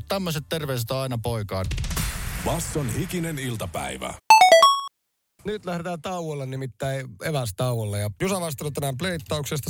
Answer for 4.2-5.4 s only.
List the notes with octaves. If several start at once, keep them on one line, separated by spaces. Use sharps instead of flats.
A5
F#5
E5
C#6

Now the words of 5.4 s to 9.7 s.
nyt lähdetään tauolle, nimittäin evästauolle. Ja Jusa vastannut tänään pleittauksesta.